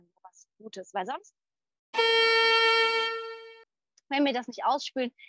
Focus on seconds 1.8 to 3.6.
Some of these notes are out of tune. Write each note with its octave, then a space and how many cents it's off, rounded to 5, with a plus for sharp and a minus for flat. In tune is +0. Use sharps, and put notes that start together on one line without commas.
A#4 -45